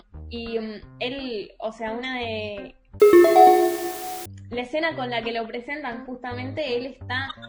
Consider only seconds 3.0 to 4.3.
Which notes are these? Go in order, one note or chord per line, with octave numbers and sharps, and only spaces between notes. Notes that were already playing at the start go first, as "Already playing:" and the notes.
G#4
F4
E5
F#5
F4